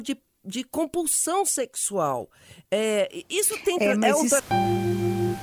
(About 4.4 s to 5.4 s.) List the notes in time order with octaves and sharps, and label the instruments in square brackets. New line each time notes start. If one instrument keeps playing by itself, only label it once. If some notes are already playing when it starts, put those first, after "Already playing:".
[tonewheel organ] A2 G3 F4 [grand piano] G5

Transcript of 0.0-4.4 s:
de, de compulsão sexual. É, isso tem É, é um isso aí-